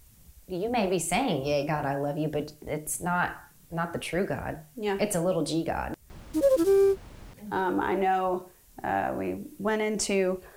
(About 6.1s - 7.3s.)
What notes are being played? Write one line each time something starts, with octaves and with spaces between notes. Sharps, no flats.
D#4
C#5
C5
E4
G4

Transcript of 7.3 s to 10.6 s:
Um, I know uh, we went into,